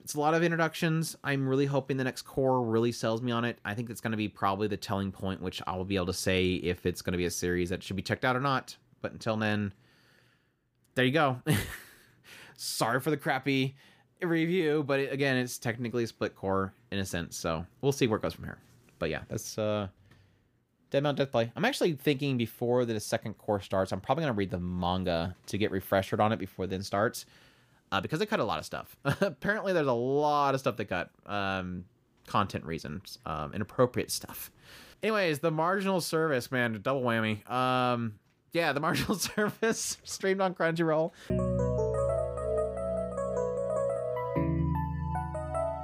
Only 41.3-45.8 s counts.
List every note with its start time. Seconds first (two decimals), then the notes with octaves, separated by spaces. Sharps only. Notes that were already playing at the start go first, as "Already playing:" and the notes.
Already playing: C#2 B2 F#3 D#5
41.39 C#5
41.59 B4
41.78 A4
41.94 D#5
41.98 C#5
42.09 E5
42.18 D#5
42.37 D#5
42.58 D#5
42.77 E5
42.97 E5
43.12 D#5
43.17 C#5
43.37 B4
43.57 C#5
43.70 D#5
43.76 C#5
43.90 E5
43.96 D#5
44.16 B5
44.36 D#2 C#3 E3 B5
44.75 A5
45.15 F#5
45.35 D#5
45.54 E5